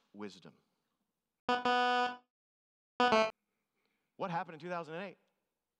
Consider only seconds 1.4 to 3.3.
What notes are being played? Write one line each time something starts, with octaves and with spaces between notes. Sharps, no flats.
B3
B3
B3
A3